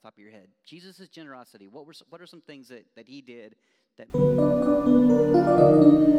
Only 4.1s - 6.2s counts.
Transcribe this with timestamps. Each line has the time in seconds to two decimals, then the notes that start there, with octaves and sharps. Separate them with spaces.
4.14 D3 F#3 B3 B4
4.38 D4 D5
4.62 D4 D5
4.86 B3 B4
5.10 A#4
5.34 F4 F5
5.47 D5
5.57 D3 F3 D#4 D#5
5.73 D#5
5.82 D4 D5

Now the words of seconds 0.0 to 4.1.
the top of your head? Jesus' generosity. What, were, what are some things that, that he did that